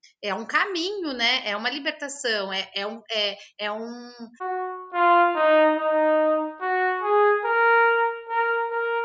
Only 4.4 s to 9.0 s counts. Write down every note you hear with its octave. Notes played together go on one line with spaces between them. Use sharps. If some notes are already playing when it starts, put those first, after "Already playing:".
Already playing: F#4
F4
D#4
D#4
F#4
G#4
A#4
A#4
A#4